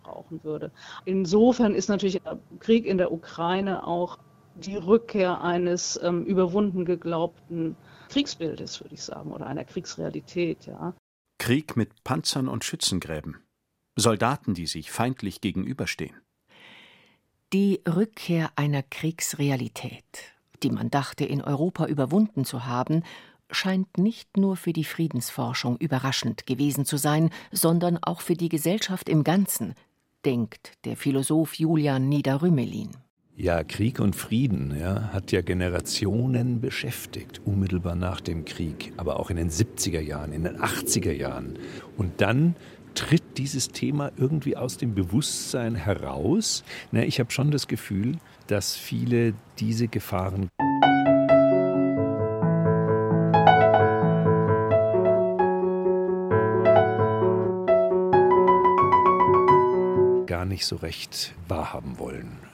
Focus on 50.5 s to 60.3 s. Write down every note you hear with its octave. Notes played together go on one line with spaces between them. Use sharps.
C#3 A5
C#3 F#5
C#3 E5
C#3 E5
F#3
C#3
A2
A2
E3
A2
A2
E3
A2 G#5
F#5
A2 E5
F#5
A2
E3
A2
A2
A2 E5
F#3
E5
F#3
F#3 G#5
F#3
F#3
F#3
A2
F#3
E5
A2 F#5
A2
F#3
F#3
F#3 E5
F#3
B2 G#5
B5
F#3
B5
F#3
B5
B2 C#6
B5
F#3 C#6
B5
B2
C#6
B2 B5
F#3
B2